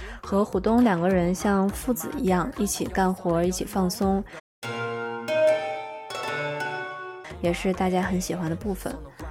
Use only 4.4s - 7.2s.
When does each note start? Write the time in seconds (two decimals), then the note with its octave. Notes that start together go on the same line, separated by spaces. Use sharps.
4.63 A#2 A#4
5.28 D#4
5.47 A4 G5
6.10 F#4 E5
6.23 D3 A4
6.60 F#4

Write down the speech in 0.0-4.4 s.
和虎东两个人像父子一样一起干活、一起放松，